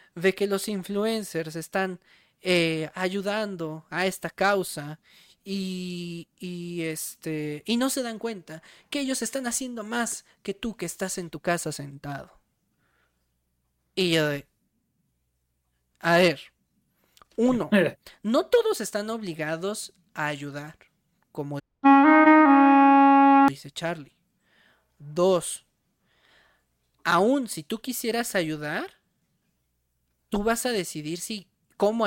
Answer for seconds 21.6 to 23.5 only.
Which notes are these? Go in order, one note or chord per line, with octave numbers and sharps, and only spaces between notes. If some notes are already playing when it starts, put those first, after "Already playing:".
C#4
D#4
D#4
C#4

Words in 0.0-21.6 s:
de que los influencers están eh, ayudando a esta causa y, y, este y no se dan cuenta que ellos están haciendo más que tú que estás en tu casa sentado. Y yo de, a ver, uno, no todos están obligados a ayudar, como